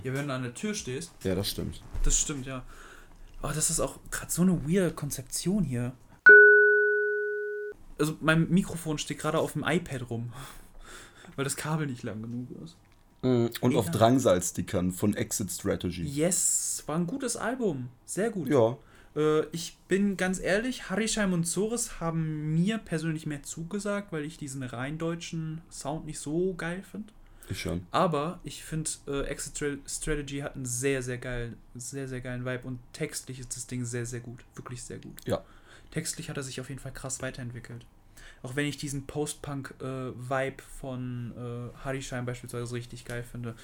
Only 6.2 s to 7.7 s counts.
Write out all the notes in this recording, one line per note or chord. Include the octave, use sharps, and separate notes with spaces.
G#4 F#6